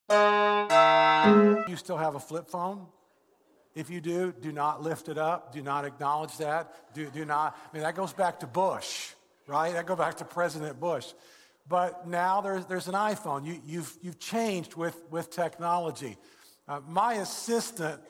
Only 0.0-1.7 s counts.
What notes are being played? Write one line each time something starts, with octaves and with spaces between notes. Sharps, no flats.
G#3 D#5
D#3 E5
G#3 A3 C5